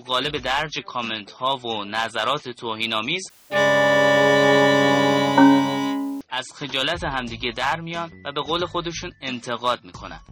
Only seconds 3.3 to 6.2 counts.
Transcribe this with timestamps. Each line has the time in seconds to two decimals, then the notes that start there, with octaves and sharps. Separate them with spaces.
3.53 G2 C#3 G#3 D5 B5
5.37 C#4 C#5 A#5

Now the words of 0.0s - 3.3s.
قالب درج کامنت ها و نظرات توهینآمیز